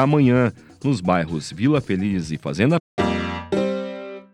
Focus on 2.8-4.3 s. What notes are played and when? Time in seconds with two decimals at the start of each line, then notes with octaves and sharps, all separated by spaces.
2.98 F2 G3 A#3
3.52 G3 C4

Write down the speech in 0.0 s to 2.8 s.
amanhã, nos bairros Vila Feliz e Fazenda